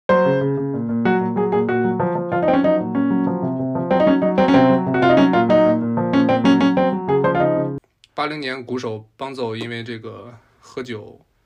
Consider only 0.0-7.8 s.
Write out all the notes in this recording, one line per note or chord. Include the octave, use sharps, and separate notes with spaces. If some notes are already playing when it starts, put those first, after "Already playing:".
F#3 C5
C#3
C#3
C#3
A#2
A#2
F#3 F#4
A#2
F#3 G#4
A#2 G#4
A#2 F#4
F#3
F3
F3
F3 F4
D#4
F3 C4
C#4
F#3 D#4
A#2
A#2 C#4
F#3
F3
C3
C3
F3
F#3 C4
D#4
F#3 C#4
F#3 D#4
F#3 C4
C#4
C3 C4
F#3
C3
F#4
C3 F4
D#4
F#3 C#4
A#2 F4
F#3 D#4
A#2
A#2
F3
A#2 C#4
A#2 C4
F#3 C#4
F#3 C#4
F#3 C4
F#3
C#3 G#4
F3 C5
F4
C#3 D#4
C#3